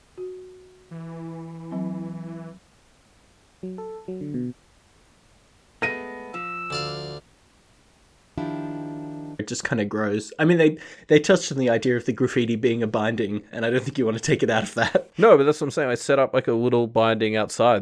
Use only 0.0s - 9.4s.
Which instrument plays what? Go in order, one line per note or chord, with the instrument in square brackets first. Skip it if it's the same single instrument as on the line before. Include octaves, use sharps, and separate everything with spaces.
[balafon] F#4
[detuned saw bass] E3
[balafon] F#3 C4
[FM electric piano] F#3
A4
F#3
D3
B2
[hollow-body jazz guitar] G#3 A3 B3 [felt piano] A#6 D#7
[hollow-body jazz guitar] F3 [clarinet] E6
[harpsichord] D2 D5 F5
[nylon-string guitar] D#3 F3 D4 E4 F4 G4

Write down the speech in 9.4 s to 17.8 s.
it just kind of grows. I mean, they they touched on the idea of the graffiti being a binding, and I don't think you want to take it out of that. No, but that's what I'm saying. I set up like a little binding outside